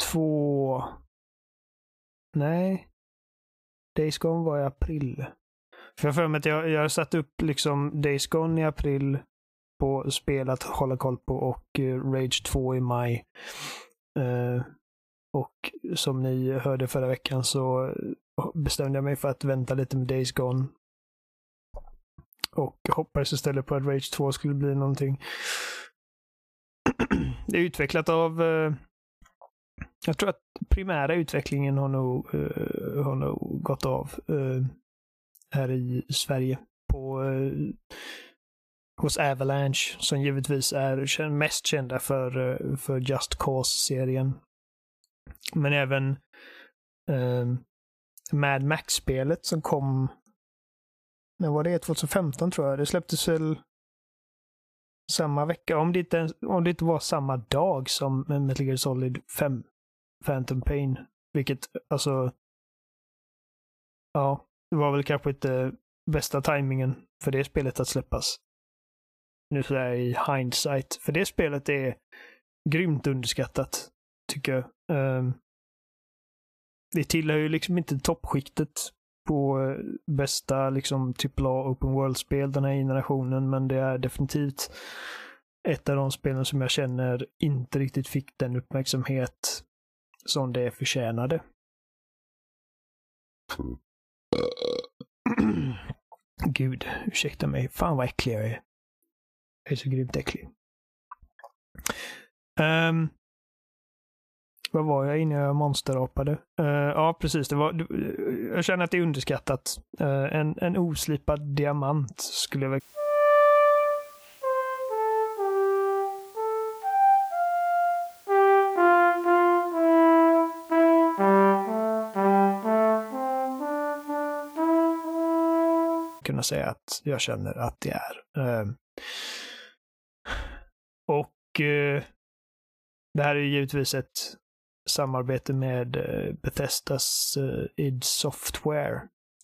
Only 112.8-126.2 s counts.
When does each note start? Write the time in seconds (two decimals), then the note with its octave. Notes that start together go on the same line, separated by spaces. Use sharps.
112.97 D5
114.43 C5
114.91 A4
115.38 G4
116.36 A4
116.84 G5
117.33 F5
118.29 G4
118.77 F4
119.25 F4
119.73 E4
120.71 E4
121.19 G3
121.67 A3
122.16 G3
122.64 A3
123.12 C4
123.60 D4
124.08 D4
124.57 E4
125.05 E4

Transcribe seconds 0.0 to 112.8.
två... Nej. Days Gone var i april. För jag för mig att jag, jag satt upp liksom Days Gone i april på spel att hålla koll på och eh, Rage 2 i maj. Uh, och som ni hörde förra veckan så bestämde jag mig för att vänta lite med Days Gone. Och hoppades istället på att Rage 2 skulle bli någonting det är utvecklat av... Eh, jag tror att primära utvecklingen har nog, eh, har nog gått av eh, här i Sverige. På, hos Avalanche, som givetvis är mest kända för, för Just Cause-serien. Men även eh, Mad Max-spelet som kom... När var det? 2015 tror jag. Det släpptes väl samma vecka. Om det inte, om det inte var samma dag som Metal Gear Solid 5 Phantom Pain. Vilket, alltså... Ja, det var väl kanske inte bästa tajmingen för det spelet att släppas. Nu sådär i hindsight. För det spelet är grymt underskattat, tycker jag. Um, det tillhör ju liksom inte toppskiktet på eh, bästa liksom typ, AAA Open World-spel den här generationen, men det är definitivt ett av de spelen som jag känner inte riktigt fick den uppmärksamhet som det förtjänade. Gud, ursäkta mig. Fan vad äcklig jag är. Jag är så grymt äcklig. Um, vad var jag innan jag monsterapade? Uh, ja, precis. Det var, jag känner att det är underskattat. Uh, en, en oslipad diamant skulle jag väl